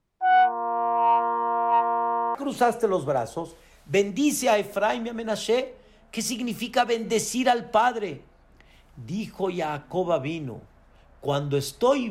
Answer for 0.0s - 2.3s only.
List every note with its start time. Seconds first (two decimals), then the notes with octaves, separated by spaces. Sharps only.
0.23 A#3 F4 F#5
0.96 A#5
1.69 A#5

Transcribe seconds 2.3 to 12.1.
cruzaste los brazos, bendice a Efraín y a Menashe. ¿Qué significa bendecir al padre? Dijo Jacob vino, cuando estoy